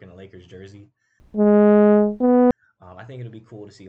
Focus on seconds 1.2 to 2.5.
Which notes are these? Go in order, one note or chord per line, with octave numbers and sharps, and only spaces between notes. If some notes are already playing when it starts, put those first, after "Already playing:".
G#3
B3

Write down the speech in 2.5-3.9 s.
Um, I think it'll be cool to see